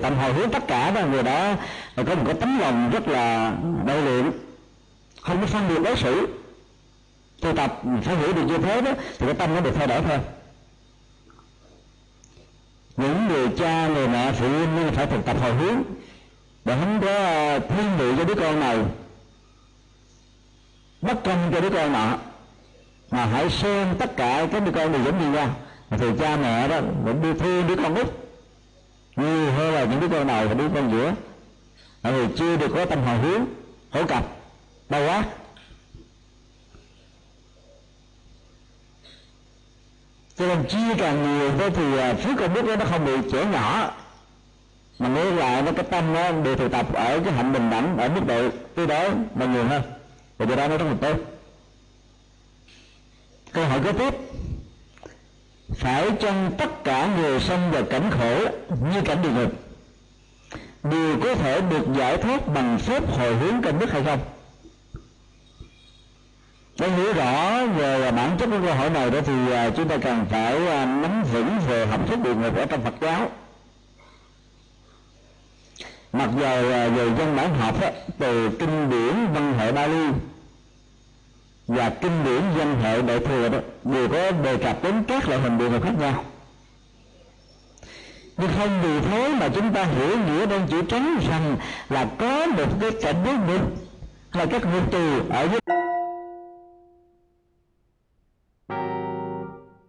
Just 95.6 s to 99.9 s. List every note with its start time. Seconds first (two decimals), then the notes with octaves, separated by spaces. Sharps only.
95.67 F4 C5 F5 B5
98.69 G#1 F#3 G4 A#4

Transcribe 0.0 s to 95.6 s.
tập hồi hướng tất cả đó, người đó là có một cái tấm lòng rất là đại lượng không có phân biệt đối xử. Tu tập, phải hiểu được như thế đó, thì cái tâm nó được thay đổi thôi những người cha, người mẹ, phụ huynh phải thực tập hồi hướng. Để không có ờ, thiên vị cho đứa con này bất công cho đứa con nọ. Mà hãy xem tất cả các đứa con đều giống như nhau. Thì cha, mẹ đó vẫn đi thương đứa con út như hơn là những đứa con đầu và đứa con giữa. Tại vì chưa được có tâm hồi hướng hỗ cập, đau quá. Cho nên chia càng nhiều thế thì à, phước công đức đó nó không bị trẻ nhỏ. Mà nếu lại nó, cái tâm nó được thực tập ở cái hạnh bình đẳng, ở mức độ tư đối, mà nhiều hơn. Và điều đó nó rất là tốt. Câu hỏi kế tiếp. Phải chăng tất cả người sanh vào cảnh khổ như cảnh địa ngục, đều có thể được giải thoát bằng phép hồi hướng công đức hay không? Để hiểu rõ về à, bản chất của câu hỏi này đó thì à, chúng ta cần phải à, nắm vững về học thuyết địa ngục ở trong Phật giáo. Mặc dù về dân bản học ấy, từ kinh điển văn hệ Bali và kinh điển văn hệ đại thừa đó đều có đề cập đến các loại hình địa ngục khác nhau. Nhưng không vì thế mà chúng ta hiểu nghĩa đơn chữ trắng rằng là có một cái cảnh giới ngục là các ngục tù ở dưới